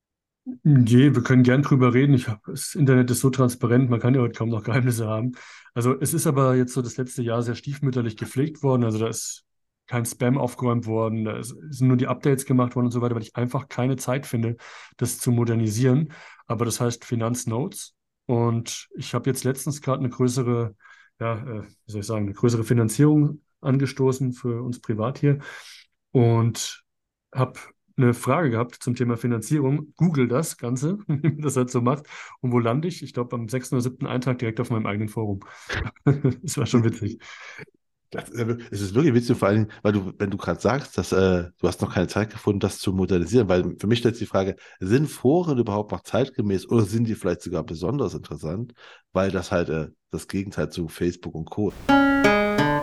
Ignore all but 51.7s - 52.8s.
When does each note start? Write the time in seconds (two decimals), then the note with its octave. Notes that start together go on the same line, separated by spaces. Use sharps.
51.89 C#4
52.24 G#3
52.58 D3